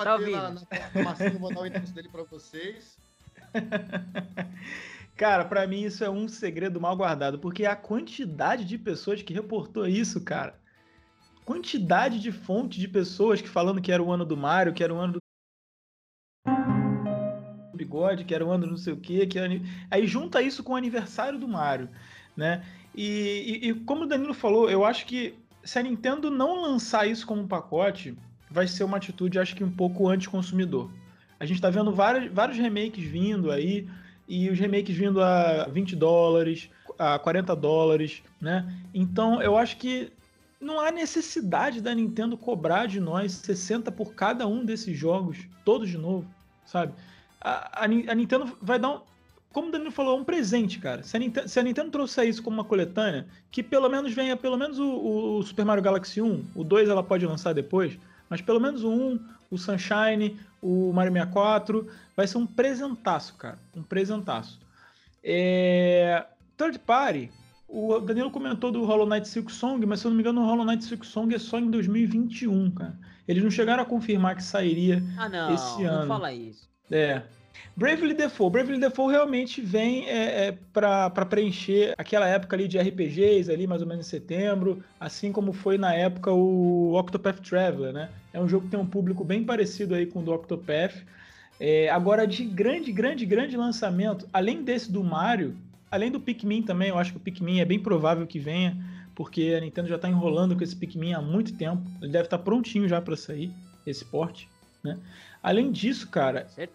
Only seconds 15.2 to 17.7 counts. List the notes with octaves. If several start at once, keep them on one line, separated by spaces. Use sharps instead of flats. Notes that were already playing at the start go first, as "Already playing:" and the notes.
B1 C4 C#4
C3 G#3
D#5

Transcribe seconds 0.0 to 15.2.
tá bater tá na, na Marcinho, vou dar o endereço dele para vocês. Cara, para mim isso é um segredo mal guardado, porque a quantidade de pessoas que reportou isso, cara, quantidade de fonte de pessoas que falando que era o ano do Mario, que era o ano do